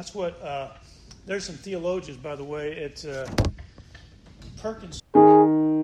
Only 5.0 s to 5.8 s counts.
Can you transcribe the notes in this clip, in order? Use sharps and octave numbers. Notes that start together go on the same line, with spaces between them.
D#3 G#4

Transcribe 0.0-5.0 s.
that's what, uh, there's some theologians, by the way, at uh, Perkins